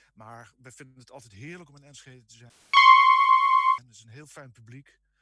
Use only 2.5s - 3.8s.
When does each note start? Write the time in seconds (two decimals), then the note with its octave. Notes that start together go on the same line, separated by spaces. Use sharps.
2.73 C6 C#6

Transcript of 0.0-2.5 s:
Maar wij vinden het altijd heerlijk om in Enschede te zijn.